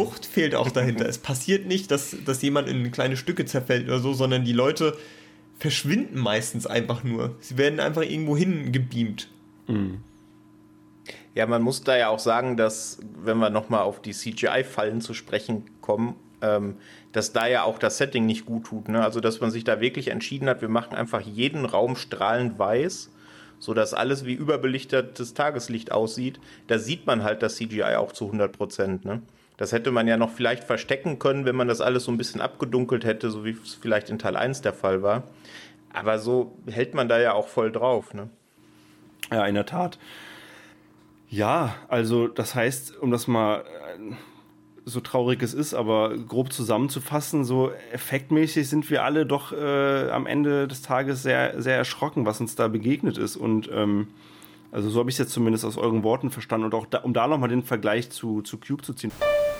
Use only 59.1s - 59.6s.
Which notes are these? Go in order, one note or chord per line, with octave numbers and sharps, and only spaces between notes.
D5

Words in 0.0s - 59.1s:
Wucht fehlt auch dahinter. es passiert nicht, dass, dass jemand in kleine Stücke zerfällt oder so, sondern die Leute verschwinden meistens einfach nur. Sie werden einfach irgendwo hingebeamt. Mhm. Ja, man muss da ja auch sagen, dass, wenn wir nochmal auf die CGI-Fallen zu sprechen kommen, ähm, dass da ja auch das Setting nicht gut tut. Ne? Also, dass man sich da wirklich entschieden hat, wir machen einfach jeden Raum strahlend weiß, sodass alles wie überbelichtetes Tageslicht aussieht. Da sieht man halt das CGI auch zu 100 Prozent. Ne? Das hätte man ja noch vielleicht verstecken können, wenn man das alles so ein bisschen abgedunkelt hätte, so wie es vielleicht in Teil 1 der Fall war. Aber so hält man da ja auch voll drauf, ne? Ja, in der Tat. Ja, also das heißt, um das mal äh, so traurig es ist, aber grob zusammenzufassen, so effektmäßig sind wir alle doch äh, am Ende des Tages sehr, sehr erschrocken, was uns da begegnet ist. Und ähm, also so habe ich es jetzt zumindest aus euren Worten verstanden und auch da, um da nochmal den Vergleich zu, zu Cube zu ziehen.